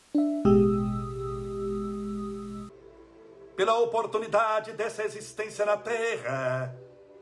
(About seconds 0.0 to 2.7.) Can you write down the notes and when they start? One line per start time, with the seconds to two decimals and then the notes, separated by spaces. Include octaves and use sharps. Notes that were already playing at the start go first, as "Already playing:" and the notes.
0.15 D4 E5
0.45 A1 B2 G#3 G4 D#6 E6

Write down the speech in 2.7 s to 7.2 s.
pela oportunidade dessa existência na terra.